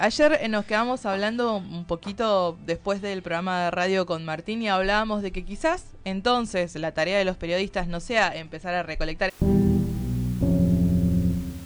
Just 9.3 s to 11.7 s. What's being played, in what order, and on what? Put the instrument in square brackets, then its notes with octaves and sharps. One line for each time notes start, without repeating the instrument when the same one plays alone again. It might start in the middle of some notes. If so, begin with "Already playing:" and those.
[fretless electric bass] D#1 E2 G3
B1
D1 F2 C3 C#4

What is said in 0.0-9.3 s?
Ayer eh, nos quedamos hablando un poquito después del programa de radio con Martín y hablábamos de que quizás entonces la tarea de los periodistas no sea empezar a recolectar